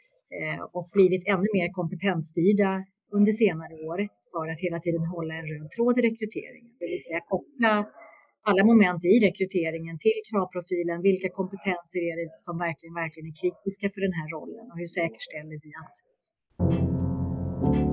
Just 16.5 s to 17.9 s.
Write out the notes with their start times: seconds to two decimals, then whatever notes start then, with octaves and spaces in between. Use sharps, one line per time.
16.59 F#1 F2 C3 E3
17.61 D2 D3 F#3 A3 C4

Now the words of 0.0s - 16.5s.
eh, och blivit ännu mer kompetensstyrda under senare år för att hela tiden hålla en röd tråd i rekryteringen. Det vill säga koppla alla moment i rekryteringen till kravprofilen. Vilka kompetenser är det som verkligen, verkligen är kritiska för den här rollen och hur säkerställer vi att,